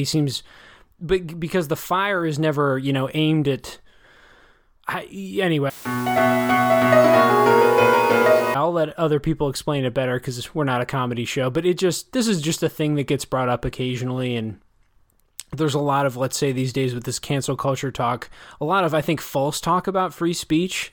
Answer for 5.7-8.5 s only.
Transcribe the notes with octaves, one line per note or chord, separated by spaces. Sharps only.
B2
F#5
B2 E5
B2 F#5
E5
B2
D#5
E4
A#2 F#4
G#4
A#2 A#4
B4
A#2 B4
A#4
A#2 B4
D#5